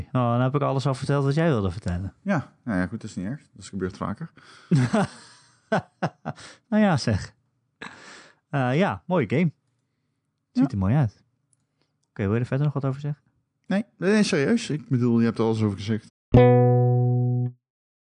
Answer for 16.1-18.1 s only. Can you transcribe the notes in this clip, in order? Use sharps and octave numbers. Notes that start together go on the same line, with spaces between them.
B2 B3